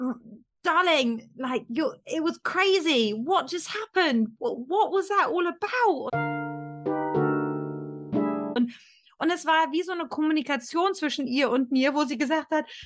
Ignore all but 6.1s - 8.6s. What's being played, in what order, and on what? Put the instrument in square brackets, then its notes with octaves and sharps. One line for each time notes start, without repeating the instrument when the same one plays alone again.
[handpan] D3 A#4 F5
D#4 G4 B4
D3 A3 F#4 A4 A#4
G3 A3 D4 E4 G#4 E5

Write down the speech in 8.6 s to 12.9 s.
Und und es war wie so eine Kommunikation zwischen ihr und mir, wo sie gesagt hat,